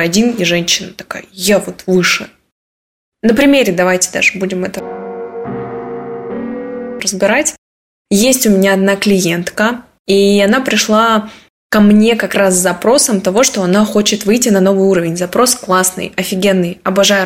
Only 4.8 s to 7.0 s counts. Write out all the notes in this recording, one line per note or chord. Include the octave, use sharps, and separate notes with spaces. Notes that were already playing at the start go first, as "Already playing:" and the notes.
Already playing: G2 F#3 B3 A#4
C#2 B2 G3
G3 A#3 C#4 B4